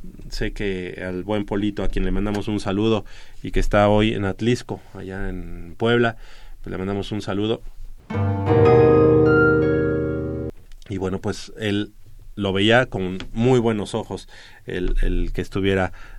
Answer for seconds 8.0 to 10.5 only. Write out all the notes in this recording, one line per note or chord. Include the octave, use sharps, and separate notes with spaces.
G2 A3
D#2 G#2 B2
B2 C4 G#4 D#6
F6
C#5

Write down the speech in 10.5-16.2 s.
Y bueno, pues él lo veía con muy buenos ojos, el, el que estuviera